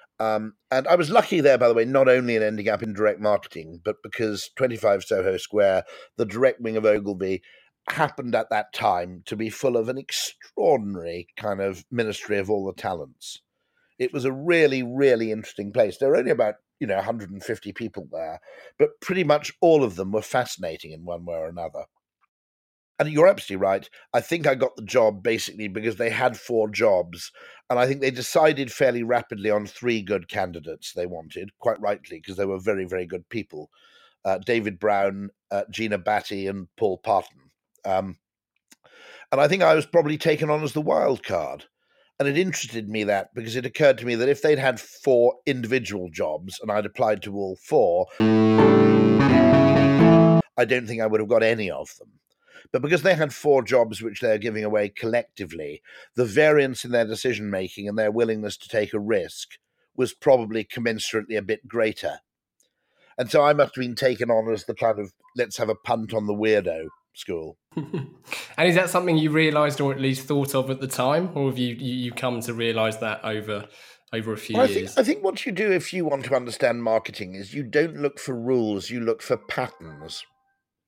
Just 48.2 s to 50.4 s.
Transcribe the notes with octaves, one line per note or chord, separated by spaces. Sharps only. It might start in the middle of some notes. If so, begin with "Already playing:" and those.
Already playing: A2
C#3 G3 D4 A4
C#3
G2 B2 F#3 C#4 E4
C#3
C#3
E3 F#3 A3 E4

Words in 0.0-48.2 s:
um, and I was lucky there, by the way, not only in ending up in direct marketing, but because 25 Soho Square, the direct wing of Ogilvy, happened at that time to be full of an extraordinary kind of ministry of all the talents. It was a really, really interesting place. There were only about you know 150 people there, but pretty much all of them were fascinating in one way or another and you're absolutely right. I think I got the job basically because they had four jobs, and I think they decided fairly rapidly on three good candidates they wanted, quite rightly, because they were very, very good people. Uh, David Brown, uh, Gina Batty, and Paul Parton. Um, and I think I was probably taken on as the wild card. And it interested me that because it occurred to me that if they'd had four individual jobs and I'd applied to all four,